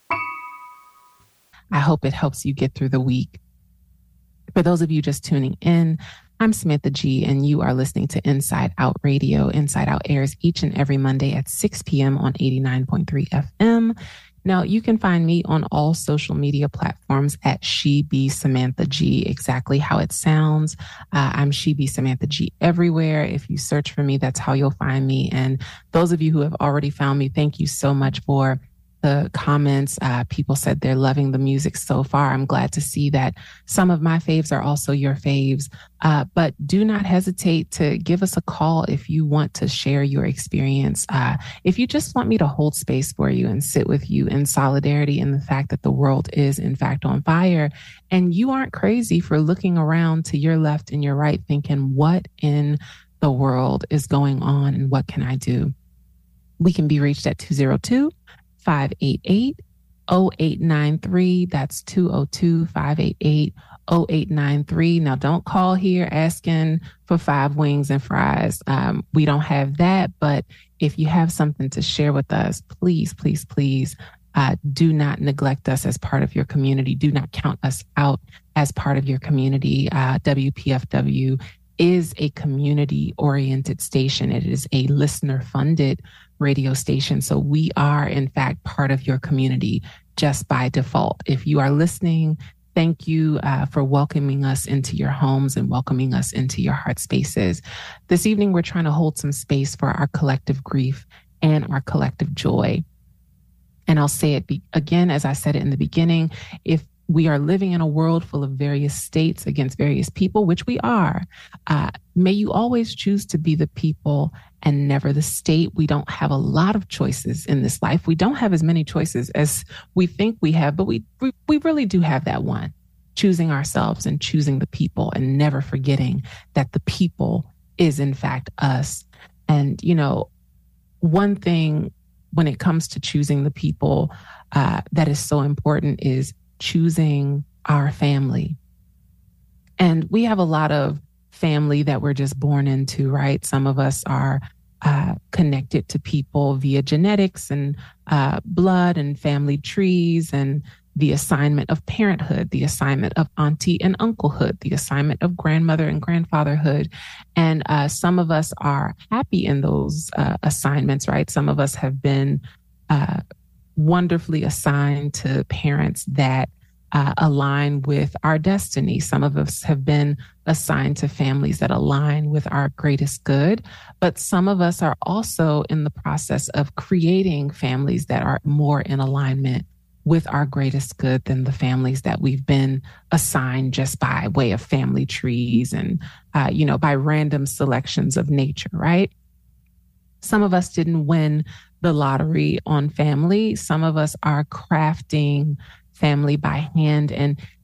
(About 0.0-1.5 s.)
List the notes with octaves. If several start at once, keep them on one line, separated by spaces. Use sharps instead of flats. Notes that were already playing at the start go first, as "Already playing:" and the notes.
B5 C#6 D#6 C#7 D7 E7